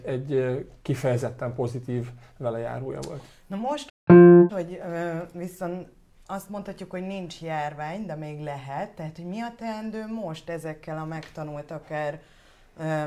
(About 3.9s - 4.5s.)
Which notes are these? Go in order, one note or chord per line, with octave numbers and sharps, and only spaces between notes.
F3